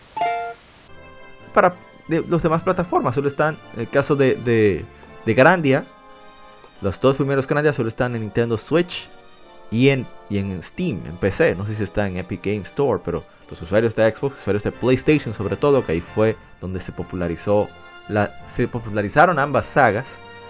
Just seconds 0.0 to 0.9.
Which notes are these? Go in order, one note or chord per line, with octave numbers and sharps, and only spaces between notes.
A#4 F5 A5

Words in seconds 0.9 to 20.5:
para los demás plataformas. Solo están, en el caso de, de, Grandia, los dos primeros Grandia solo están en Nintendo Switch y en, y en Steam, en PC. No sé si está en Epic Game Store, pero los usuarios de Xbox, usuarios de PlayStation sobre todo, que ahí fue donde se popularizó la, se popularizaron ambas sagas,